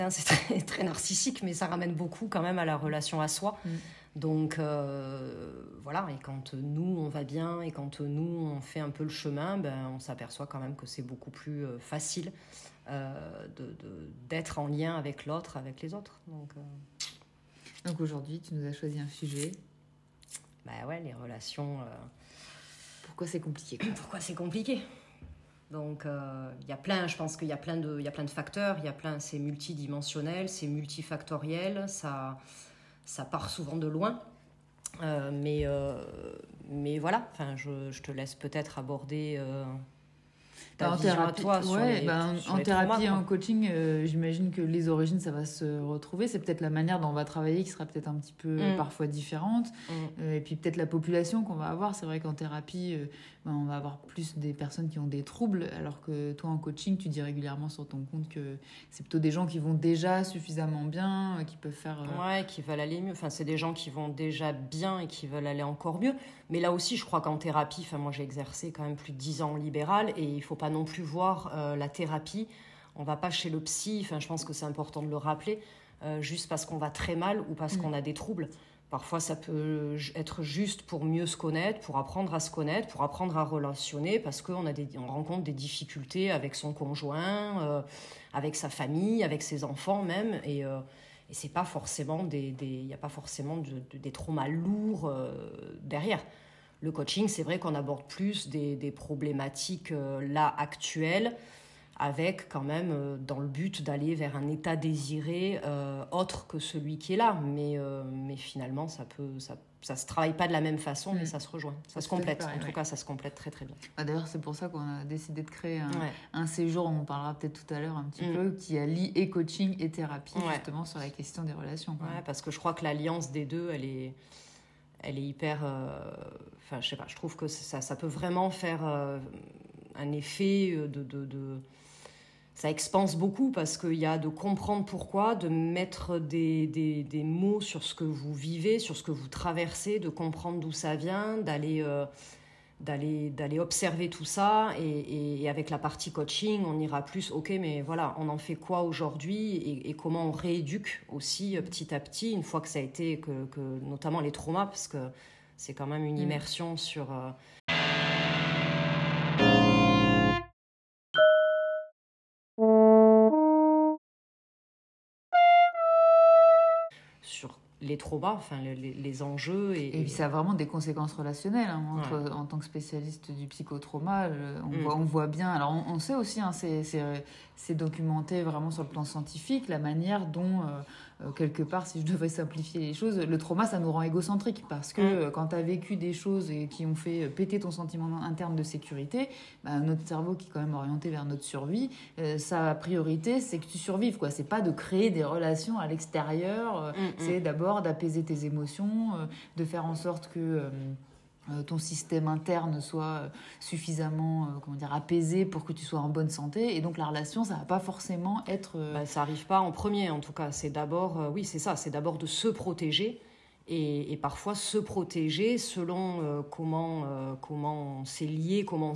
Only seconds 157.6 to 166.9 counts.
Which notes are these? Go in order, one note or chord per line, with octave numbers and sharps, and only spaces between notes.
E2 D3
A#1 G#2 C#3 F4
D#5 E6 F#6 G7
A3
D#4
F5
E5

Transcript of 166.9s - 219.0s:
sur les traumas enfin les, les- enjeux et, Et puis ça a vraiment des conséquences relationnelles. hein. Entre- Ouais. En tant que spécialiste du psychotrauma, le- on, Mm. voit, on voit bien. Alors on, on sait aussi, hein, c'est- c'est c'est documenté vraiment sur le plan scientifique, la manière dont, euh, euh, quelque part, si je devais simplifier les choses, le trauma, ça nous rend égocentrique. Parce que Mm. euh, quand tu as vécu des choses qui ont fait péter ton sentiment interne de sécurité, bah, notre cerveau qui est quand même orienté vers notre survie, euh, sa priorité, c'est que tu survives. quoi. C'est pas de créer des relations à l'extérieur. euh, Mm, mm. c'est d'abord d'apaiser tes émotions, euh, de faire en sorte que euh, euh, ton système interne soit euh, suffisamment euh, comment dire, apaisé pour que tu sois en bonne santé. Et donc la relation, ça va pas forcément être... euh, Bah, ça arrive pas en premier, en tout cas. C'est d'abord, euh, oui, c'est ça, c'est d'abord de se protéger et, et parfois se protéger selon euh, comment, euh, comment on s'est lié, comment on